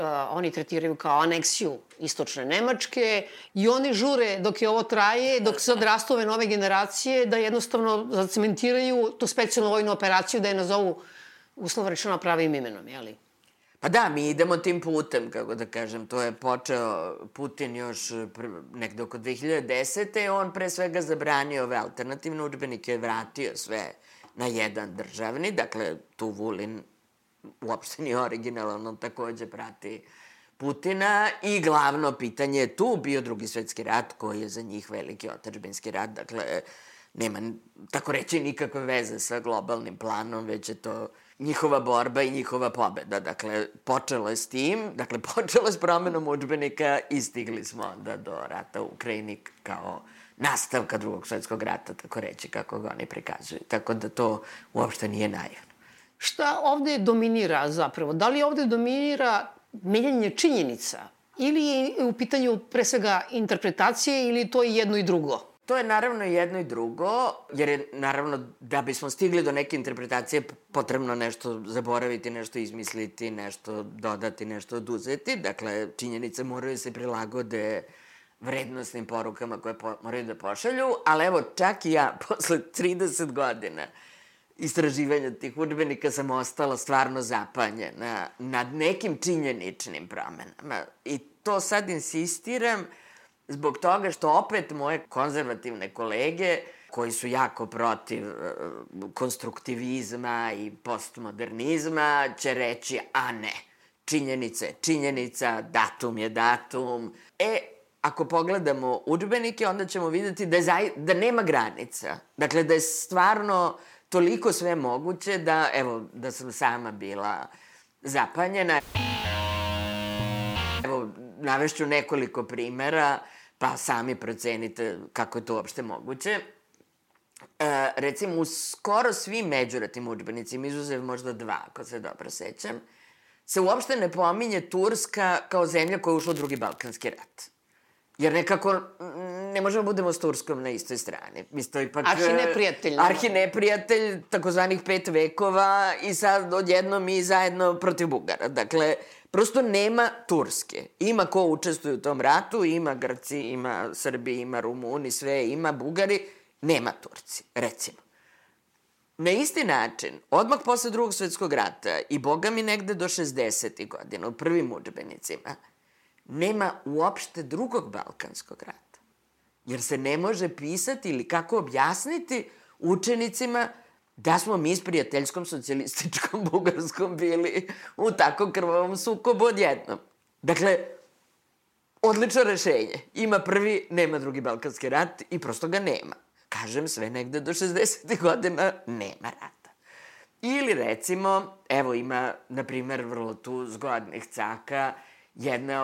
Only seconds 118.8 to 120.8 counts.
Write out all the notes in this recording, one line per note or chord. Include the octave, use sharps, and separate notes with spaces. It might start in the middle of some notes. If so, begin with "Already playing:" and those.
G2 A3 B3 G#5
F2 G#2
A#2
E2 F#3 A#3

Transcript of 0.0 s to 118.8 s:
uh, oni tretiraju kao aneksiju istočne Nemačke i oni žure dok je ovo traje, dok se odrastu ove nove generacije, da jednostavno zacementiraju tu specijalnu vojnu operaciju, da je nazovu uslovno rečeno pravim imenom, jeli? Pa da, mi idemo tim putem, kako da kažem. To je počeo Putin još nekde oko 2010. On pre svega zabranio ove alternativne učbenike, vratio sve na jedan državni, dakle tu Vulin uopšte nije originalan, on takođe prati Putina i glavno pitanje je tu bio drugi svetski rat koji je za njih veliki otačbinski rat, dakle nema tako reći nikakve veze sa globalnim planom, već je to njihova borba i njihova pobeda. Dakle, počelo je s tim, dakle, počelo je s promenom učbenika i stigli smo onda do rata u Ukrajini kao nastavka drugog svetskog rata, tako reći, kako ga oni prikazuju. Tako da to uopšte nije naivno. Šta ovde dominira zapravo? Da li ovde dominira menjanje činjenica ili je u pitanju pre svega interpretacije ili to je jedno i drugo? To je naravno jedno i drugo, jer je naravno da bismo stigli do neke interpretacije potrebno nešto zaboraviti, nešto izmisliti, nešto dodati, nešto oduzeti. Dakle, činjenice moraju da se prilagode vrednostnim porukama koje po, moraju da pošalju, ali evo, čak i ja, posle 30 godina, istraživanja tih učbenika sam ostala stvarno zapanjena nad nekim činjeničnim promenama. I to sad insistiram zbog toga što opet moje konzervativne kolege koji su jako protiv e, konstruktivizma i postmodernizma će reći, a ne, činjenica je činjenica, datum je datum. E, ako pogledamo učbenike, onda ćemo videti da, je da nema granica. Dakle, da je stvarno toliko sve moguće da, evo, da sam sama bila zapanjena.